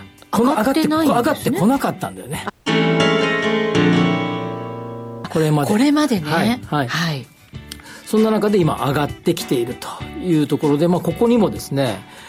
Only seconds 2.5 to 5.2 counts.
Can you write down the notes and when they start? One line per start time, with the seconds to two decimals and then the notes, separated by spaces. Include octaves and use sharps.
2.66 E3 G3 A3 C4 C#4 D#4
3.00 G#3 C#5 E5 F5
3.19 A4 C5 D#5
3.42 G#3 A3
3.75 F2 A#2 D3 F3
3.93 E4 G4 C#5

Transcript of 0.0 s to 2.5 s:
この上がってない、ね、上がってこなかったんだよね。